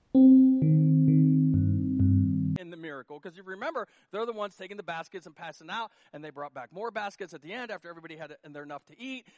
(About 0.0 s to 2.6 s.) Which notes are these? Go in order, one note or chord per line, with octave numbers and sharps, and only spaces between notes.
C4
D#3
D#3
G2
G2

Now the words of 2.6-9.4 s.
in the miracle. Because you remember, they're the ones taking the baskets and passing out, and they brought back more baskets at the end after everybody had enough to eat.